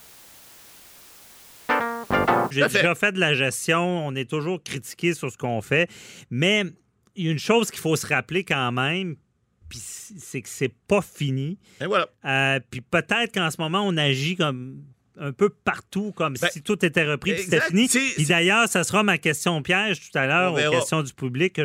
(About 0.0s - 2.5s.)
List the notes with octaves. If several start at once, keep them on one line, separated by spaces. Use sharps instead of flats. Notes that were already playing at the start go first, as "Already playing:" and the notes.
B3 D4 A4 A#4 C5 D5
A#3
G1 F2 F3 D5 F5
A#2 C#3 F3 G3 B3 A4